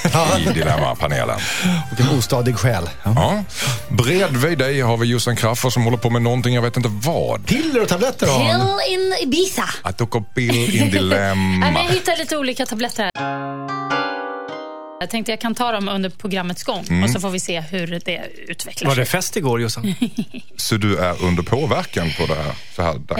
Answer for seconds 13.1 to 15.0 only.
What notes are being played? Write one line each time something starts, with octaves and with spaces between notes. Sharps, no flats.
C#3 F4 G#5
G4
C#4 D4 A#4 B4 C#5 F5
D#4 C6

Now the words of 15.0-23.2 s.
Jag tänkte jag kan ta dem under programmets gång Mm. och så får vi se hur det utvecklar Var det fest igår Jossan? Så du är under påverkan på det här så här dags?